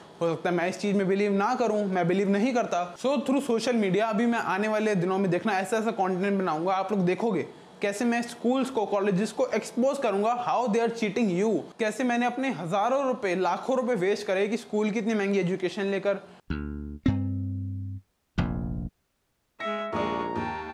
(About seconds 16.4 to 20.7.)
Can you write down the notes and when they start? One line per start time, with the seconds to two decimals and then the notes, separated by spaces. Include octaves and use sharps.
16.50 D2
17.06 G2 C4
18.38 F1 A#1 F2
19.60 G#3 E5 A#6 C#7
19.93 A#1 D#2 G#3 D5 A#5 C#6
20.36 D#2 G5 A5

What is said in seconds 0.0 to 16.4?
हो सकता है मैं इस चीज़ में बिलीव ना करूँ, मैं बिलीव नहीं करता। सो थ्रू सोशल मीडिया अभी मैं आने वाले दिनों में देखना ऐसा ऐसा कंटेंट बनाऊँगा, आप लोग देखोगे। कैसे मैं स्कूल्स को कॉलेजेस को एक्सपोज करूँगा? How they are cheating you कैसे मैंने अपने हज़ारों रुपए लाखों रुपए वेस्ट करे कि स्कूल की इतनी महँगी एजुकेशन लेकर